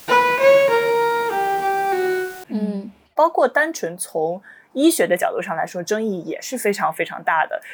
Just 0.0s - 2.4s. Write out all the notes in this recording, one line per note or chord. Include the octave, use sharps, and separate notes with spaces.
B4
C#5
A#4
G4
G4
F#4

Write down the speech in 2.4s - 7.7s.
嗯，包括单纯从。医学的角度上来说，争议也是非常非常大的。